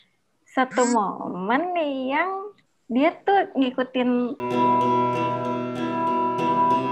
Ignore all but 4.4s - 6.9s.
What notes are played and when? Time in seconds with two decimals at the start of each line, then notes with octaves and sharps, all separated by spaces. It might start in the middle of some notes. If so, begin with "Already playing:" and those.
Already playing: B2
4.50 G3 B3 E4
4.81 B2
5.13 G3 B3 E4
5.45 B2
5.75 G3 B3 E4
6.07 B2
6.38 G3 B3 E4
6.70 C3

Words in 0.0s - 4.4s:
Satu momen nih yang dia tuh ngikutin